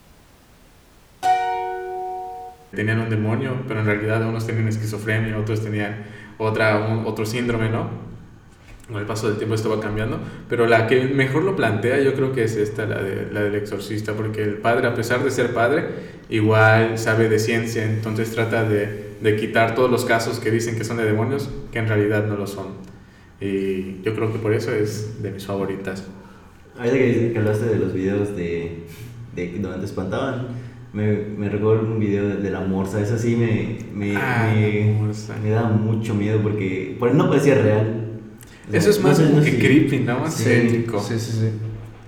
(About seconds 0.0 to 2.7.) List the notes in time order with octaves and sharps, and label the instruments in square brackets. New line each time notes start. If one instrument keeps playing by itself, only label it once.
[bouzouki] F#4 A#4 F#5